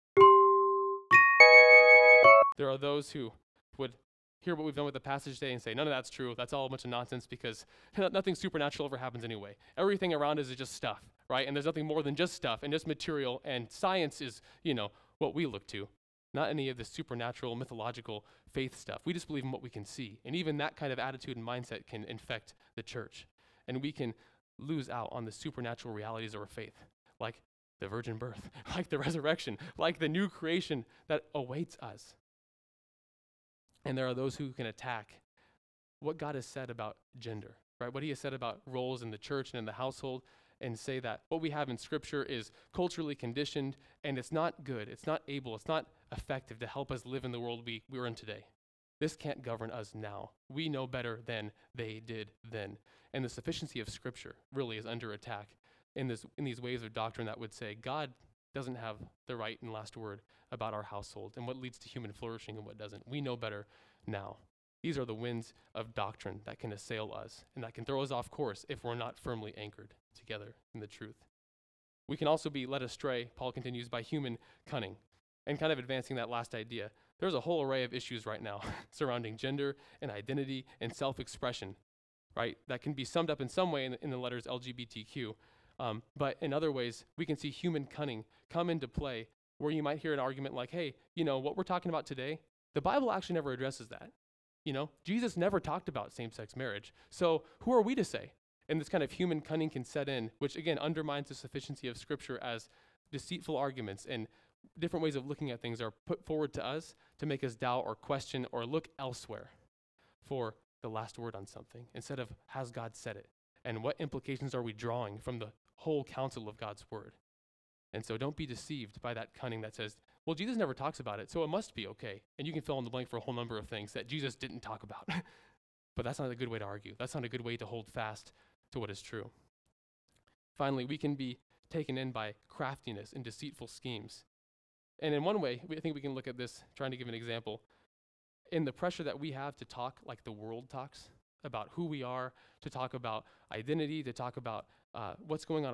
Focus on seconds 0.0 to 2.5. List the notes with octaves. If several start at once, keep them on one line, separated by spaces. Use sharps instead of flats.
G4 C6
C#6 A#6 D#7
B4 D#5 G#5 C#7
C#5 E5 C#6